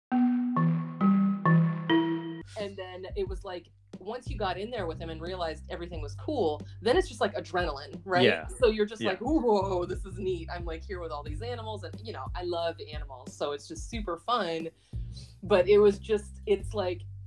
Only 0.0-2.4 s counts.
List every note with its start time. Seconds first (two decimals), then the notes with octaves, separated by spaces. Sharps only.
0.12 B3
0.57 E3
1.01 G3
1.46 E3
1.90 E4